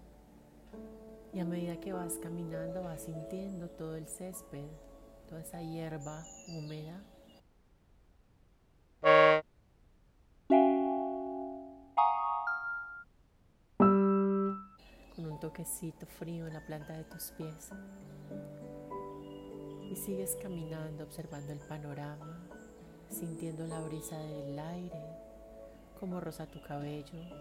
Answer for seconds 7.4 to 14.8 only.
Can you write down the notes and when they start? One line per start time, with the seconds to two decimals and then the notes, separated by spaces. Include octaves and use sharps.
9.05 D#3 C#5
10.50 C#4 F#4 E5 F5 G5 G#5
11.97 F5 F#5 G#5 A#5 C#6 D#6
12.47 F6
13.80 G3 E6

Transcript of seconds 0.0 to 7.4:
Y a medida que vas caminando vas sintiendo todo el césped, toda esa hierba húmeda